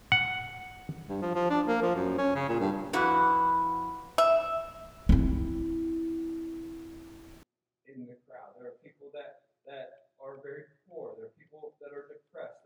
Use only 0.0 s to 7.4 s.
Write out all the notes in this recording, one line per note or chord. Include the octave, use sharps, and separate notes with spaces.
F#5
G2
F3
F3
D4
A#3
F3
F#2
C#4
C#3
A#2
G2
F2 E4 F#4 B4
E5
C4 E4